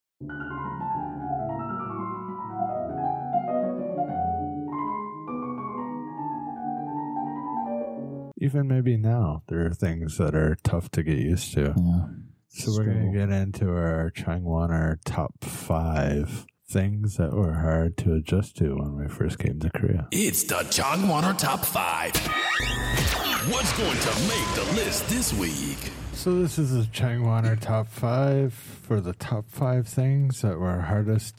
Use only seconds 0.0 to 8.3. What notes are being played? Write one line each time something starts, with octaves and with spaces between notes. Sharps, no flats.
D2
F#6
C#3
F6
C#3 C6
B5
F3 A#5
F3 A5
G#5
D2
G5
C#3 G#5
C#3 F#5
F5
A2 E5
A#5
A#3 E6
F#3 F6
D6
A2
C#6
F#3 C6
F#3 B5
F#3 B5
A#5
A2
F#5
F#3 F5
D#5
E2
E5
C#3 F#5
G#5
C#3 G5
B3 F#5
F#3 F5
B3 D#5
F#3 C#5
F3 D5
C#5
D3 F5
F2 F#5
G#3
D3
D3
D3 A#5 C6
B5
G#3 C6
G#3
D#3
B3 D6
C3 C#6
G#3 C#6
C6
B3
A#5
D#3
D#3 G#5
D3 A5
A#3 G#5
A#3 G5
F#5
D3 G5
D3 G5
A5
D3
A#5
A#3 A5
G5
D3
A#5
C#4 B5
A5
A#3 G5
A#3 D5
A#3 C#5
C#3
C#4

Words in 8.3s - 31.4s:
Even maybe now, there are things that are tough to get used to. Yeah. So we're going Struggle. to get into our Changwon, our top five things that were hard to adjust to when we first came to Korea. It's the Changwaner Top 5. What's going to make the list this week? So this is the Changwaner top five for the top five things that were hardest